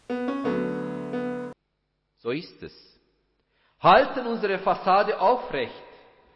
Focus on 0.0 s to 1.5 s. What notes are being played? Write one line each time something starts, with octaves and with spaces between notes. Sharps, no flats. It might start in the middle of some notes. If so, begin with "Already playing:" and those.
B3
C#4
D2 D3 F#3 B3
B3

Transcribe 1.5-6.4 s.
So ist es. Halten unsere Fassade aufrecht